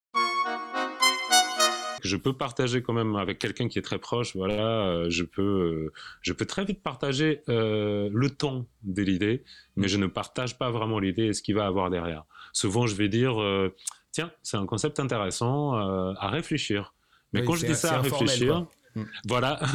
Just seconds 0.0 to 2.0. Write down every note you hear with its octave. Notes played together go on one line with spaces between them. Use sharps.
A#3 F4 C#6
A#3 D#4 F#4
C4 D#4 F#4
C4 F#4 C6
A#3 D#4 F#4 F#5
A#3 F4 D#5